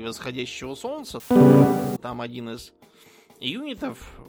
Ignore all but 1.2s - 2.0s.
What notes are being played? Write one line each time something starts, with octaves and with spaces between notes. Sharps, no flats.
C#3 G3 B3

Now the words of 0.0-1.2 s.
Восходящего Солнца